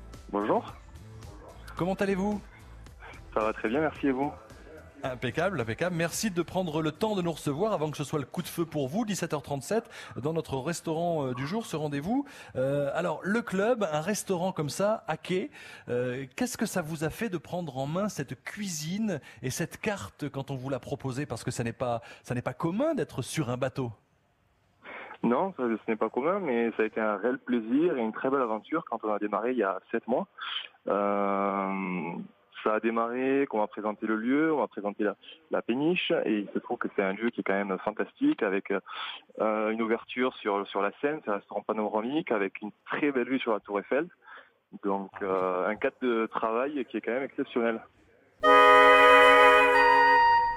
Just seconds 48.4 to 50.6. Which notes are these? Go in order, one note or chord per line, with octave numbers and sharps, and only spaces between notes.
C#4 G#4 B4 D#5
A#5